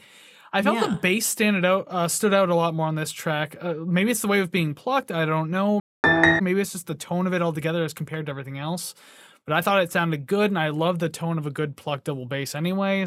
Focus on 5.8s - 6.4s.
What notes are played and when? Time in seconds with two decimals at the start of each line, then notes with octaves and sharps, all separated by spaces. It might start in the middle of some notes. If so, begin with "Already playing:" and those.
6.04 E3 A6
6.23 A#6